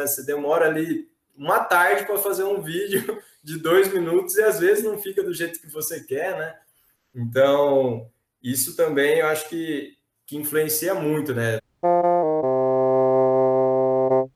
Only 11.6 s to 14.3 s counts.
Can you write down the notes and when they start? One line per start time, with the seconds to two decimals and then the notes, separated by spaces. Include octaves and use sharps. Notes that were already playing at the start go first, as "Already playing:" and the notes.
11.83 F3
12.03 F3
12.23 D#3
12.43 C3
14.10 C3